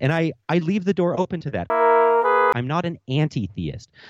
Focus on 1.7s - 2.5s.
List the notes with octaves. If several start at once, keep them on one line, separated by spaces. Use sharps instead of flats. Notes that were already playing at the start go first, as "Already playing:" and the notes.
Already playing: A#3 E4
A#4
A#3 G#4 B4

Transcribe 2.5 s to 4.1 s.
I'm not an anti-theist.